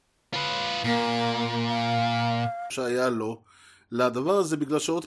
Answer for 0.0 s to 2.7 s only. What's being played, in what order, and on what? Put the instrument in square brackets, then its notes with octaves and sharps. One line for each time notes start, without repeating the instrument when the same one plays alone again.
[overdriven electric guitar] F4 B4
[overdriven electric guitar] A#2 [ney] A#3
[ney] F5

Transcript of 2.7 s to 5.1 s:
שהיה לו לדבר הזה, בגלל שעוד